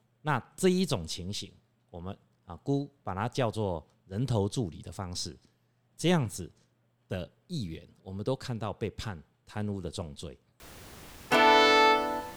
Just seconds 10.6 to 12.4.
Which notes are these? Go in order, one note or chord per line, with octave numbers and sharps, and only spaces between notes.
B3 D4 E4 A4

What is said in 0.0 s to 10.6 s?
那这一种情形，我们啊估把它叫做人头助理的方式，这样子的议员，我们都看到被判贪污的重罪，